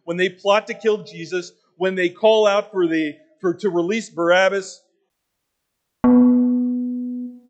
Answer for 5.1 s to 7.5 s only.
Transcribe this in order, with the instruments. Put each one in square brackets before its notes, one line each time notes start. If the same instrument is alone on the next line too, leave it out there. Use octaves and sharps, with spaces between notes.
[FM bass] B3